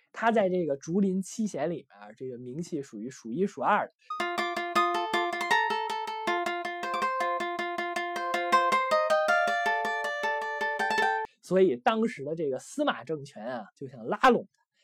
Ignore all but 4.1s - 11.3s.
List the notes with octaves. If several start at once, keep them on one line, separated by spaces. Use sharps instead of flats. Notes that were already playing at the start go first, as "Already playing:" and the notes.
Already playing: D#6
F4
F4 D6
F4
F4 D#6
A4
F4 D6
F4
C6
A4 A#5
A4
A4
A4
F4
F4
F4
C5
D6
C5 C6
F4
F4
F4
F4
F4
C5
F4
C5 C6
C5 C6
D#5 A#5
D#5 G5
D5 F5
D5
A4
D5
D5
A4
D5
A4
A4 G5
A5
A4 G5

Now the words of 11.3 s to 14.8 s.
所以当时的这个司马政权啊，就想拉拢他，